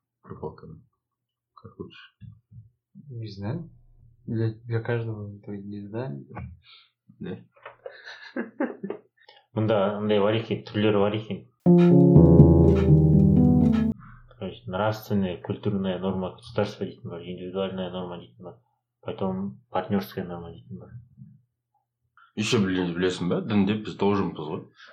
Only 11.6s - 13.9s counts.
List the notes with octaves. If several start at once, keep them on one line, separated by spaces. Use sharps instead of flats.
F3
C#3
E2
E2
G3
D#3
G2
B3
A3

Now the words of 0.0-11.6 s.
приколкамен как лучше. Не знаю. Для, для каждого это индивидуально да? Мұнда андай бар екен түрлері бар